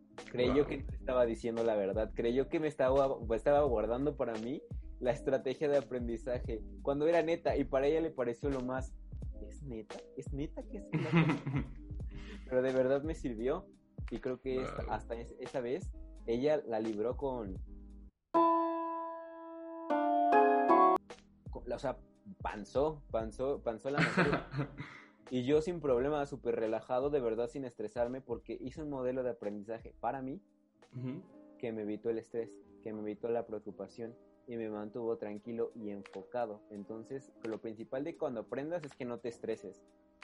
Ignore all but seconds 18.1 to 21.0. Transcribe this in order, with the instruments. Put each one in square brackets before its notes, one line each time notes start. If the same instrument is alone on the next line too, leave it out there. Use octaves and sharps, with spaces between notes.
[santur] E4 A5
D4 F5
C4 G#4 G#5
F#3 E4 A5 C#6